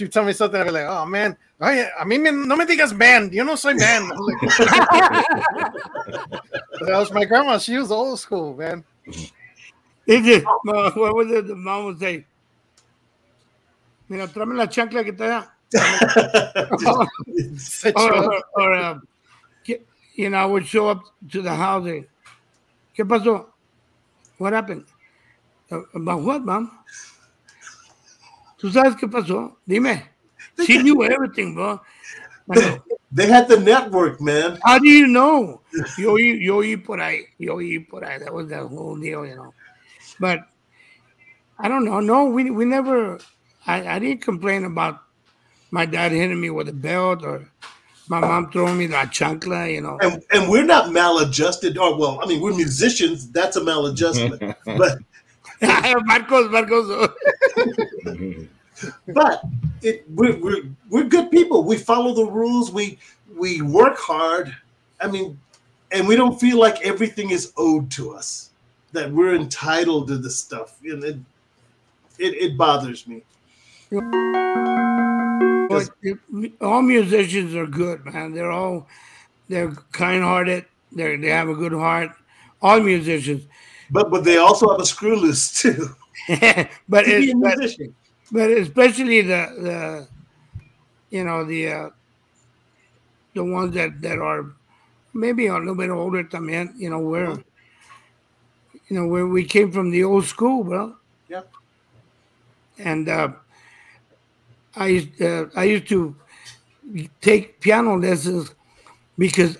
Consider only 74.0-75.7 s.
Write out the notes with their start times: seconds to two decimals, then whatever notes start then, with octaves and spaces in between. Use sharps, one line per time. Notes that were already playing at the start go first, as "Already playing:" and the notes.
Already playing: A#3
74.13 F#4 A#5
74.34 F#4 F#5
74.55 A#3
74.66 F#5
74.77 A#3
74.98 A#3
75.19 A#3
75.41 F#4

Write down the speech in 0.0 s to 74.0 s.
would tell me something, I'd be like, oh man, oye, a mí me, no me digas man, yo no soy man. Like- that was my grandma. She was old school, man. Dice, no, what was it the mom would say? Mira, tráeme la chancla que te da. You or, or, or, um, you know, I would show up to the house. And, ¿Qué pasó? What happened? "Uh, About what, mom? ¿Tú sabes qué pasó? Dime. She knew everything, bro. I they had the network, man. How do you know? Yo, oí- yo oí por ahí. Yo oí por ahí. That was the whole deal, you know. But I don't know. No, we we never. I, I didn't complain about my dad hitting me with a belt or my mom throwing me la chancla, you know. And, and we're not maladjusted, or well, I mean, we're musicians. That's a maladjustment. but Marcos, Marcos. but it, we're, we're we're good people. We follow the rules. We we work hard. I mean, and we don't feel like everything is owed to us. That we're entitled to this stuff, and it it, it bothers me. You